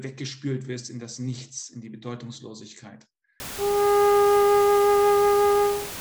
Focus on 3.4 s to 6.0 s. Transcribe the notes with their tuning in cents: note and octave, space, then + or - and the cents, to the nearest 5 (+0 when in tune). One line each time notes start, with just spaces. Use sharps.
G#4 -30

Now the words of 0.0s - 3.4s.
weggespült wirst in das Nichts, in die Bedeutungslosigkeit.